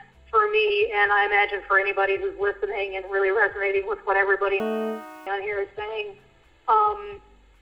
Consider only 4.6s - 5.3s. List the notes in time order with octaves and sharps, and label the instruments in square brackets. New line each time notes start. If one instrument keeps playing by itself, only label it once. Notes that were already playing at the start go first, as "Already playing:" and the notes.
Already playing: [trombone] A3 [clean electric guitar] D#4 F#4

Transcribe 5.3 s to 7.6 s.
on here is saying. Um,